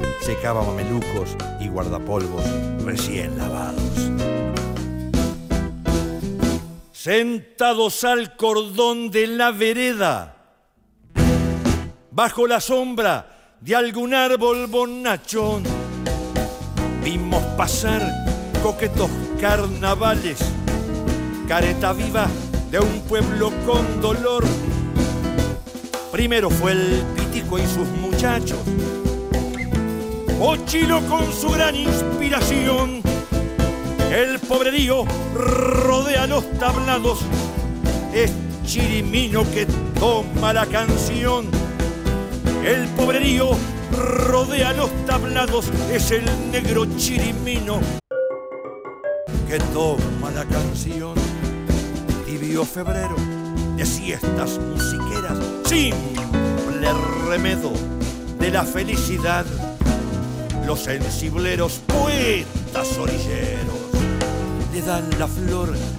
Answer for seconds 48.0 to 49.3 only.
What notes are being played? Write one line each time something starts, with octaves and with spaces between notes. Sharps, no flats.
C5
G4
G4
G#4
G4
D5